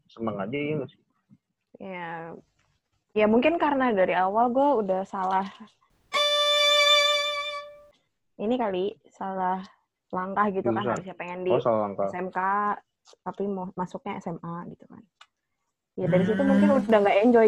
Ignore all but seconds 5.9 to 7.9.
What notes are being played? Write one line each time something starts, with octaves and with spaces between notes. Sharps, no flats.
D5 D6